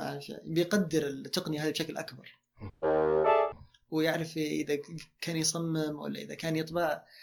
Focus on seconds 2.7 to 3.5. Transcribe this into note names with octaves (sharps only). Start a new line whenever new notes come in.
D#2
G#4 A4 D5 E5 A5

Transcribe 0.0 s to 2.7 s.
بيقدر التقنية هذه بشكل أكبر.